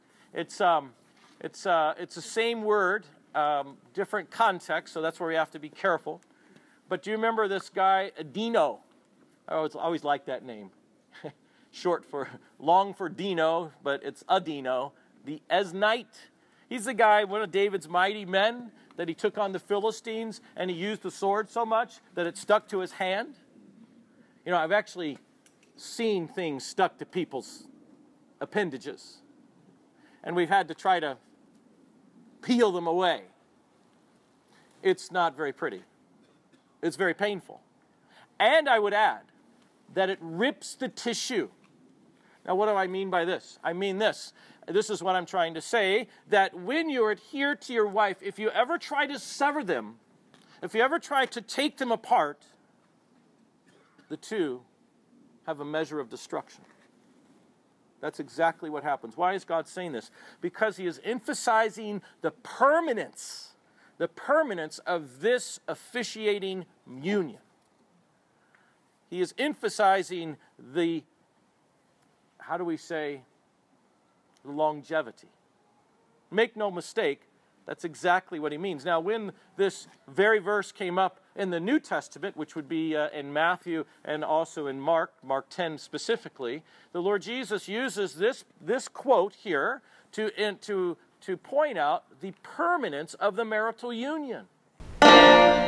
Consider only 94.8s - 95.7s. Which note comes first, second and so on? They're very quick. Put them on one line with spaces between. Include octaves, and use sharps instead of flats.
D4 A#3 F3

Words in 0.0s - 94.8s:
It's, um, it's, uh, it's the same word, um, different context, so that's where we have to be careful. But do you remember this guy, Dino? I always, always like that name. Short for, long for Dino, but it's Adino, the Eznite. He's the guy, one of David's mighty men, that he took on the Philistines and he used the sword so much that it stuck to his hand. You know, I've actually seen things stuck to people's appendages, and we've had to try to peel them away. It's not very pretty, it's very painful. And I would add that it rips the tissue. Now, what do I mean by this? I mean this. This is what I'm trying to say that when you adhere to your wife, if you ever try to sever them, if you ever try to take them apart, the two have a measure of destruction. That's exactly what happens. Why is God saying this? Because He is emphasizing the permanence, the permanence of this officiating union. He is emphasizing the, how do we say, longevity. Make no mistake, that's exactly what he means. Now, when this very verse came up in the New Testament, which would be uh, in Matthew and also in Mark, Mark 10 specifically, the Lord Jesus uses this, this quote here to, in, to, to point out the permanence of the marital union.